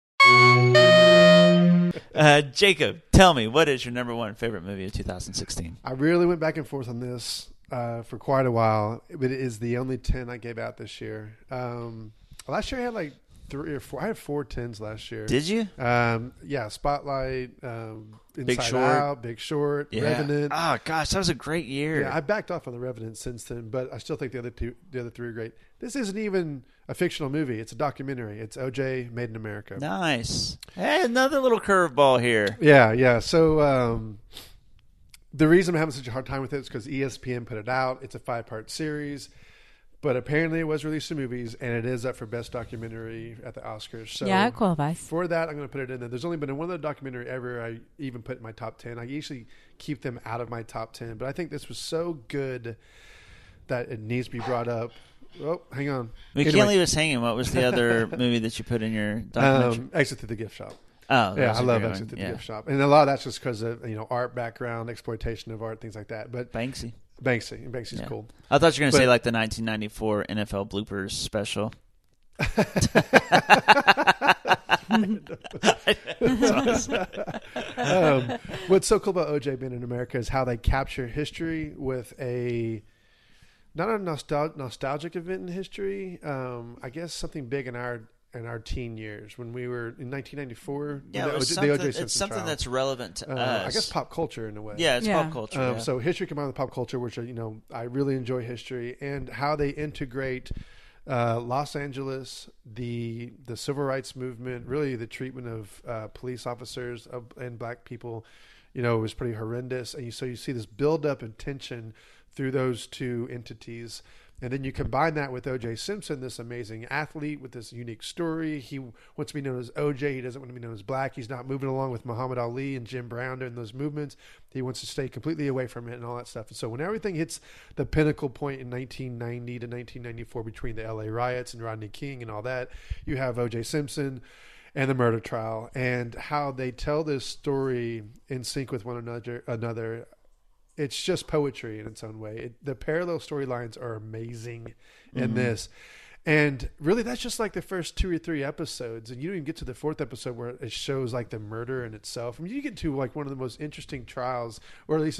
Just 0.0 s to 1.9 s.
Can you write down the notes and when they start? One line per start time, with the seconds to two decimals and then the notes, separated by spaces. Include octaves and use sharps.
0.20 B2 F#4 C#6 C#7
0.75 F3 D#5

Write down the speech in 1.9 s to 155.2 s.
Uh, Jacob, tell me what is your number one favorite movie of 2016? I really went back and forth on this uh, for quite a while, but it is the only ten I gave out this year. Um, last year I had like three or four. I had four tens last year. Did you? Um, yeah, Spotlight, um, Inside Big Short. Out, Big Short, Yeah. Revenant. Oh gosh, that was a great year. Yeah, I backed off on the Revenant since then, but I still think the other two, the other three are great. This isn't even a fictional movie; it's a documentary. It's OJ Made in America. Nice. Hey, another little curveball here. Yeah, yeah. So um, the reason I'm having such a hard time with it is because ESPN put it out. It's a five part series, but apparently it was released in movies, and it is up for best documentary at the Oscars. So Yeah, it qualifies. For that, I'm going to put it in there. There's only been one other documentary ever I even put in my top ten. I usually keep them out of my top ten, but I think this was so good that it needs to be brought up. Oh, hang on. We Anyway. can't leave us hanging. What was the other movie that you put in your documentary? Um, Exit through the gift shop. Oh, yeah, I love Exit one. through Yeah. the gift shop, and a lot of that's just because of you know art background, exploitation of art, things like that. But Banksy, Banksy, Banksy's Yeah. cool. I thought you were going to say like the 1994 NFL bloopers special. um, what's so cool about OJ being in America is how they capture history with a not a nostal- nostalgic event in history. Um, I guess something big in our in our teen years when we were in 1994. Yeah, the it was something- it's something trial. that's relevant to Uh, I guess pop culture in a way. Yeah, it's Yeah. pop culture, Um, yeah. So history combined with pop culture, which are, you know I really enjoy history and how they integrate. Uh, Los Angeles, the the civil rights movement, really the treatment of uh, police officers of, and black people, you know, was pretty horrendous. And you, so you see this build up and tension through those two entities. And then you combine that with O.J. Simpson, this amazing athlete with this unique story. He wants to be known as O.J. He doesn't want to be known as black. He's not moving along with Muhammad Ali and Jim Brown during those movements. He wants to stay completely away from it and all that stuff. And so when everything hits the pinnacle point in 1990 to 1994 between the L.A. riots and Rodney King and all that, you have O.J. Simpson and the murder trial and how they tell this story in sync with one another. Another, it's just poetry in its own way. It, the parallel storylines are amazing in Mhm. this. And really, that's just like the first two or three episodes, and you don't even get to the fourth episode where it shows like the murder in itself. I mean, you get to like one of the most interesting trials, or at least